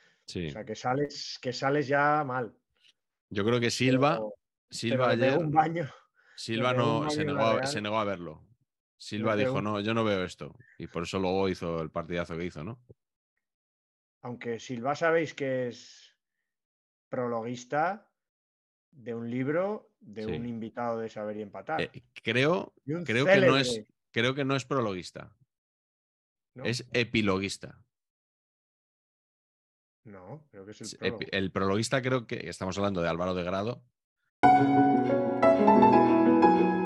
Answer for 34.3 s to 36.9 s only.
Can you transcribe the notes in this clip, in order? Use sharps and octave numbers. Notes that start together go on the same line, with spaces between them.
C#3 F#5
C#3
C#3
B2
C#4
B2
C#4 E5
G#3
A5
B2
A5
E4 G#5
E4
B3
F#3 G#5
F#3